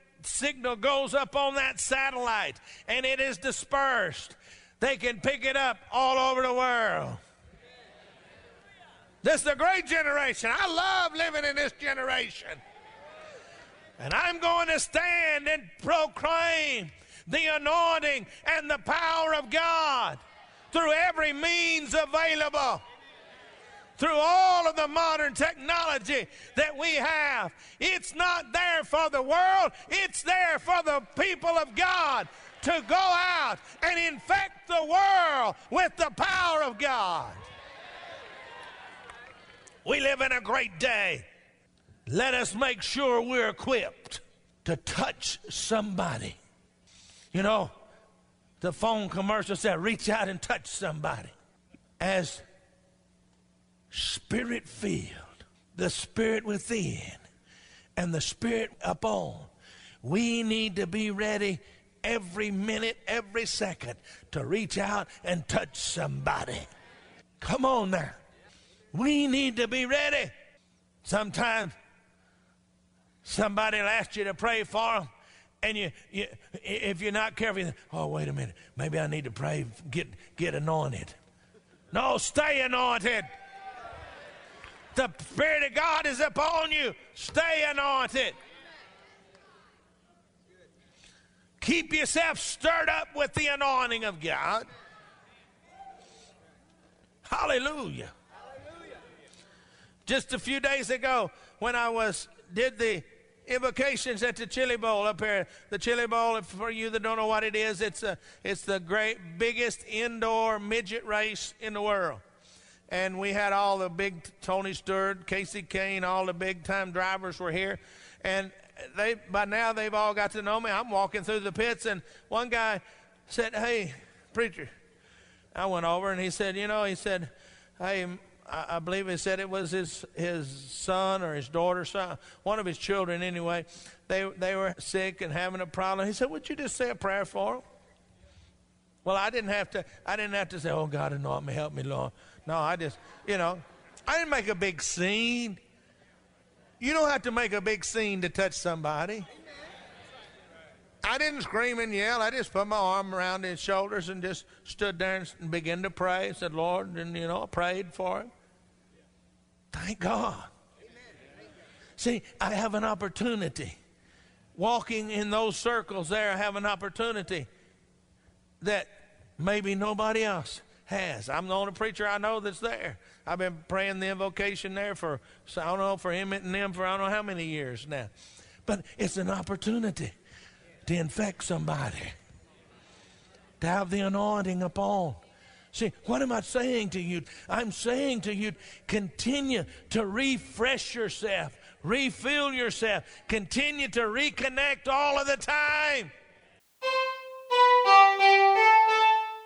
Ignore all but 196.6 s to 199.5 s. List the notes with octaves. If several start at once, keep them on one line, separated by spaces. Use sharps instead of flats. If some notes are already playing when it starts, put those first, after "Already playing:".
C5
B4
G4
G4
A4
A4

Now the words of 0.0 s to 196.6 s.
signal goes up on that satellite and it is dispersed, they can pick it up all over the world. This is a great generation. I love living in this generation. And I'm going to stand and proclaim the anointing and the power of God through every means available through all of the modern technology that we have. It's not there for the world, it's there for the people of God to go out and infect the world with the power of God. We live in a great day. Let us make sure we're equipped to touch somebody. You know, the phone commercial said, reach out and touch somebody. As spirit filled, the spirit within, and the spirit upon. We need to be ready every minute, every second to reach out and touch somebody. Come on now. We need to be ready. Sometimes somebody will ask you to pray for them. And you, you, if you're not careful, you think, oh, wait a minute. Maybe I need to pray, get, get anointed. No, stay anointed. The Spirit of God is upon you. Stay anointed. Keep yourself stirred up with the anointing of God. Hallelujah. Just a few days ago, when I was did the invocations at the Chili Bowl up here. The Chili Bowl, for you that don't know what it is, it's a, it's the great biggest indoor midget race in the world and we had all the big Tony Stewart, Kasey Kahne, all the big time drivers were here, and they by now they've all got to know me. I'm walking through the pits, and one guy said, "Hey, preacher," I went over and he said, "You know," he said, "Hey." I believe he said it was his his son or his daughter, son, one of his children anyway. They they were sick and having a problem. He said, "Would you just say a prayer for them?" Well, I didn't have to. I didn't have to say, "Oh God, anoint me, help me, Lord." No, I just, you know, I didn't make a big scene. You don't have to make a big scene to touch somebody. I didn't scream and yell. I just put my arm around his shoulders and just stood there and began to pray. Said, Lord, and you know, I prayed for him. Thank God. See, I have an opportunity. Walking in those circles there, I have an opportunity that maybe nobody else has. I'm the only preacher I know that's there. I've been praying the invocation there for, I don't know, for him and them for I don't know how many years now. But it's an opportunity to infect somebody, to have the anointing upon. See, what am I saying to you? I'm saying to you, continue to refresh yourself, refill yourself, continue to reconnect all of the time.